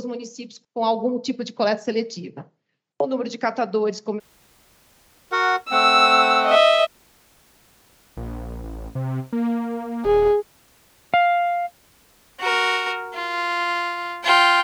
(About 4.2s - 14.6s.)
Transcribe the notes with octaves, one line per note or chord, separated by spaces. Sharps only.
F#4 A#4 F#5
A3 C4 F#5 E6
D#5 E5
A#1
A1
C3
A#3
D#1 G#4
F5
F#4 A#4
F4
F4 G5